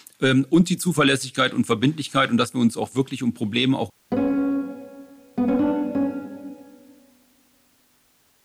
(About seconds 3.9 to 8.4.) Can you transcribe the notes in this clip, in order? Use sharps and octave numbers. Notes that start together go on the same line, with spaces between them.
B3
C#4
B3
C#4
D4
C#4